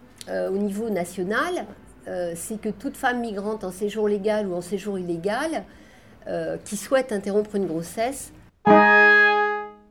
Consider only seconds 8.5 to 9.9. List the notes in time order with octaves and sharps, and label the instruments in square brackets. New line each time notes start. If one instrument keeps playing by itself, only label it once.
[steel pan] G#3 D#4 [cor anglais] G#4 [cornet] G#5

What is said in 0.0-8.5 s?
au niveau national, euh, c'est que toute femme migrante en séjour légal ou en séjour illégal euh, qui souhaite interrompre une grossesse